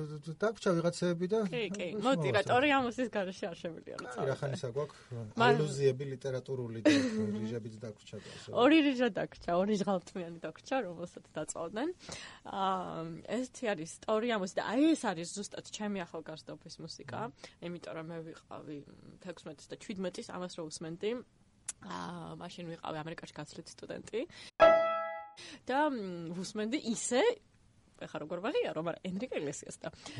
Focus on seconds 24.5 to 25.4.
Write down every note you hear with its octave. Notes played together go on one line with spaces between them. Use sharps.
E5 G#5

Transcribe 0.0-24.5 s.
დაგვრჩა ვიღაცები და კი, კი, მოდი რა, ტორი ამოსის garaში არ შემიძლია რა. კი, რა ხანისა გვაქვს ალუზიები ლიტერატურული და რიჟებიც დაგვრჩა და ასე. ორი რიჟა დაგვრჩა, ორი ჟღალთმიანი დაგვრჩა, რომელსაც დაწოვდნენ. აა ესეთი არის სტორიამოს და აი ეს არის ზუსტად ჩემი ახალგაზრდობის მუსიკა, იმიტომ რომ მე ვიყავი 16 და 17-ის ამას რო უსმენდი. აა მაშინ ვიყავი ამერიკაში გაცვლით სტუდენტი